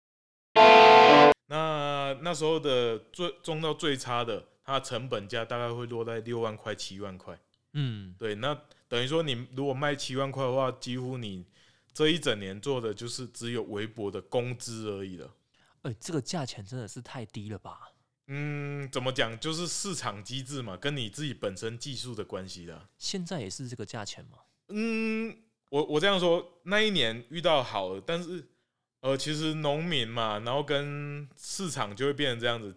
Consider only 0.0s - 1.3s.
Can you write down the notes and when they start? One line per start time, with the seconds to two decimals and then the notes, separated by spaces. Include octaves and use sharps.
0.56 A3 B3 F4
1.09 D3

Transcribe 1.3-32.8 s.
那那时候的最种到最差的，它的成本价大概会落在六万块、七万块。嗯，对，那等于说你如果卖七万块的话，几乎你这一整年做的就是只有微薄的工资而已了。哎、这个价钱真的是太低了吧？嗯，怎么讲？就是市场机制嘛，跟你自己本身技术的关系的。现在也是这个价钱吗？嗯，我我这样说，那一年遇到好了，但是呃，其实农民嘛，然后跟市场就会变成这样子。